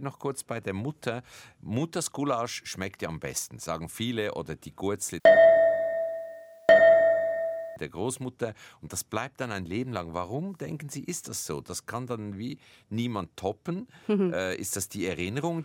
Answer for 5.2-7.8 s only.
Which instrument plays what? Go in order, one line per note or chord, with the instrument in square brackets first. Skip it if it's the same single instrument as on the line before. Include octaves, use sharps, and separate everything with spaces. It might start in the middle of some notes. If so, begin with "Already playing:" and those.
[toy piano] E5
E5